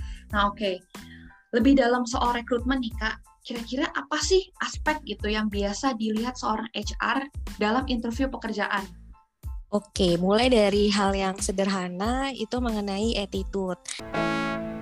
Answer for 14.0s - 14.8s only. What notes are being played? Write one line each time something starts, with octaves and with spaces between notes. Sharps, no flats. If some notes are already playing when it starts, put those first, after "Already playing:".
Already playing: A2 E3 A3
E3 A3 C#4 E4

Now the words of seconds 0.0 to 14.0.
Nah oke, okay lebih dalam soal rekrutmen nih Kak, kira-kira apa sih aspek gitu yang biasa dilihat seorang HR dalam interview pekerjaan? Oke, mulai dari hal yang sederhana itu mengenai attitude.